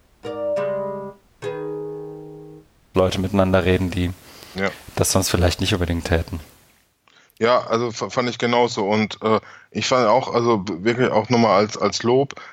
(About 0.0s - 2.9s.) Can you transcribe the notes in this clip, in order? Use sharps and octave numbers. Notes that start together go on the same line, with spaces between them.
G#2 A#4 D5
C#3 G3 G#3
D#3 G#4 B4